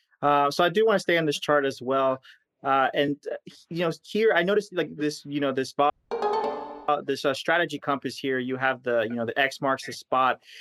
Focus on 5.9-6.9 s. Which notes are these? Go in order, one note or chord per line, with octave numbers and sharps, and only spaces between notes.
A#4
G#4
A4
D4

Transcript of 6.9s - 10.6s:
this uh, strategy compass here. You have the, you know, the X marks the spot,